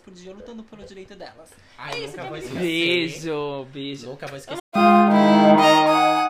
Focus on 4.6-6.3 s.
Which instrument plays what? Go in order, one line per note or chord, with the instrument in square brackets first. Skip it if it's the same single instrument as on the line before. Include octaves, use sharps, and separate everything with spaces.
[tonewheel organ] G#3 G5 [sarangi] F4 [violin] D#6
[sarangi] D#3 [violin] E4
[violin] D#5 A#5
[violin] F#5 D#6 [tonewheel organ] G#5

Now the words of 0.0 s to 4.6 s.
por dia, lutando pelo direito delas. Ai, É isso que vou é esquecer. Beijo, beijo. Nunca vou esquecer.